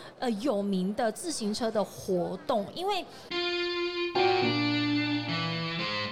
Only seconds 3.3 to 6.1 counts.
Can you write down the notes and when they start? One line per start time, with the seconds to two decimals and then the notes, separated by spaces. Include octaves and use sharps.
3.31 F4
4.15 F4 F#4 D5 G5
4.42 A#2 D4
5.28 E3
5.79 G#3 C5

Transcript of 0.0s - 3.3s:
呃有名的自行车的活动，因为。